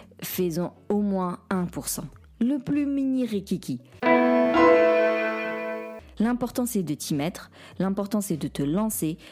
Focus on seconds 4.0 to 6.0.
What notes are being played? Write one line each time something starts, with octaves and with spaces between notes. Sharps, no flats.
A3 B3 E4
E4 B4 F5 C6